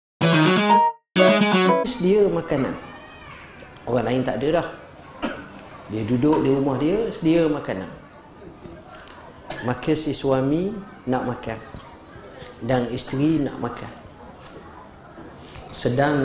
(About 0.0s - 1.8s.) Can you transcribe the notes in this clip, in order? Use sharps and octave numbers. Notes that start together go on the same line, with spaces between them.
E3 E4 G#4 C#5
D#3
F#3
G#3
A#4 D#5 A#5
F#3 D#4 G#4 C#5 E5
G#3
G#3
F#3
C#4 E4 B4